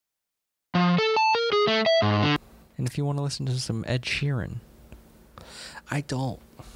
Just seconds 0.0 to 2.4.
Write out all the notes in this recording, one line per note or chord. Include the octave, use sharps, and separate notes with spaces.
F3
A4
A5
A#4
G#4
A3
E5
G#2
D3